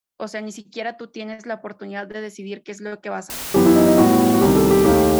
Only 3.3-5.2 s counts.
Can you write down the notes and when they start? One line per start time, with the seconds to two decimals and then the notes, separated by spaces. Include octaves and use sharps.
3.54 F#2 E3 B3 G4
3.65 E4
3.75 D#4
3.87 D#4
3.98 A2 G3 B3 F#4
4.34 F#4
4.41 C2 C3 D#3 G4
4.55 A4
4.71 G4
4.85 D#2 D#3 A3 G4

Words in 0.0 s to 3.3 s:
o sea, ni siquiera tú tienes la oportunidad de decidir qué es lo que vas